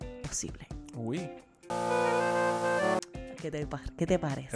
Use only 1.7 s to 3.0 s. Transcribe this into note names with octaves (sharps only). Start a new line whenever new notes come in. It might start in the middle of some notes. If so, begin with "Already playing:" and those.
Already playing: A#2 F3
B4
A#4
B4
C5
C5
C5
A2 F#3 D5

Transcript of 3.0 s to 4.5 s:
¿Qué te, pa- qué te parece?